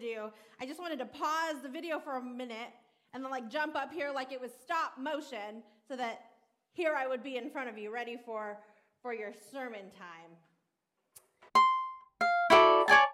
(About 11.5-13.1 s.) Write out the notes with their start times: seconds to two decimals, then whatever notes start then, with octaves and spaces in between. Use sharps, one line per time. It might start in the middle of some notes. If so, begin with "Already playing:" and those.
11.55 C6
12.21 F5
12.50 E4 F#4 A4 D5
12.88 C#5 D5 G#5 A5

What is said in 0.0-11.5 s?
do. I just wanted to pause the video for a minute and then, like, jump up here like it was stop motion so that here I would be in front of you, ready for, for your sermon time.